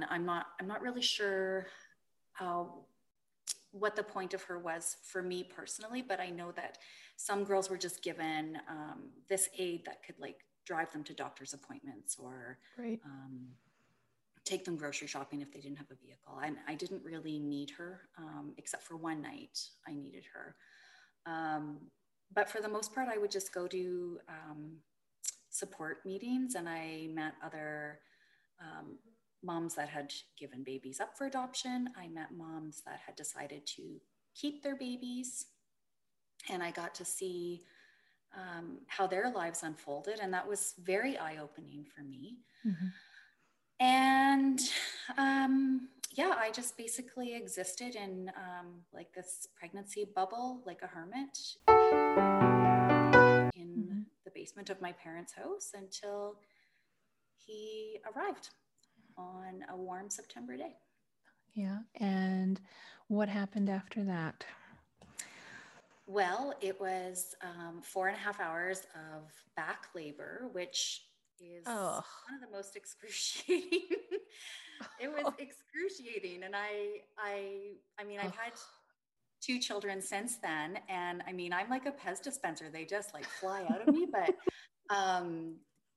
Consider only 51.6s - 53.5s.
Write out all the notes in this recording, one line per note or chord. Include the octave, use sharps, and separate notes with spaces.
F#4 A4
D4
G3
B2
F#4
D4
B2 B4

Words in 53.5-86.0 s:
in mm-hmm. the basement of my parents' house until he arrived on a warm September day. Yeah. And what happened after that? Well, it was um, four and a half hours of back labor, which is oh. one of the most excruciating. it was excruciating, and I, I, I mean, I've had two children since then, and I mean, I'm like a Pez dispenser; they just like fly out of me. But um,